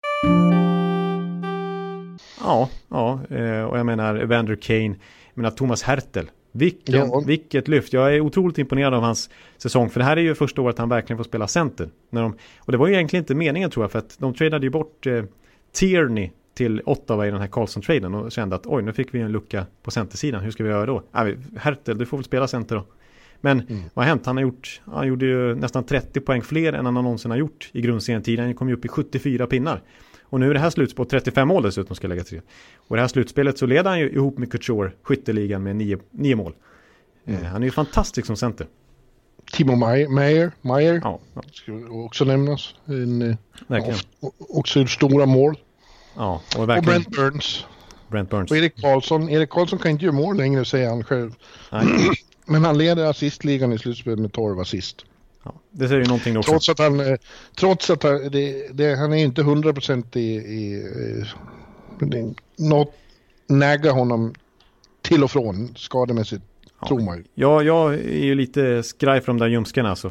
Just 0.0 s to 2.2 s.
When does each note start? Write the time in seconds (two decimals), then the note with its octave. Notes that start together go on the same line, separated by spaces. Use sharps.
0.04 D5
0.23 F3 D4
0.52 G4
1.43 G4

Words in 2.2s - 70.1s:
Ja, ja, eh, och jag menar Evander Kane, jag menar Thomas Hertel. Vilken, Ja. Vilket lyft. Jag är otroligt imponerad av hans säsong. För det här är ju första året han verkligen får spela center. När de, och det var ju egentligen inte meningen tror jag. För att de tradade ju bort eh, Tierney till Ottawa i den här Carlson-traden. Och kände att oj, nu fick vi en lucka på centersidan. Hur ska vi göra då? Vi- Hertel, du får väl spela center då. Men vad har hänt? Han, har gjort, han gjorde ju nästan 30 poäng fler än han någonsin har gjort i grundserietiden. Han kom ju upp i 74 pinnar. Och nu är det här slut på 35 mål dessutom ska jag lägga till. Och det här slutspelet så leder han ju ihop med Couture skytteligan med nio, nio mål. Eh, han är ju fantastisk som center. Timo Meier, Meier Ja, ja ska också nämnas. En, eh, verkligen. också gjort stora mål. Ja, och Och verkligen Brent Burns. Brent Burns. Och Erik Karlsson. Erik Karlsson kan inte göra mål längre säger han själv. Nej, Men han leder assistligan i slutspelet med 12 assist. ja, det säger ju någonting också. Trots att han, eh, trots att han, det, det, han är inte 100% i, i eh, det, något naggar honom till och från skademässigt, tror man ju. Ja, jag är ju lite skraj för de där ljumskarna alltså.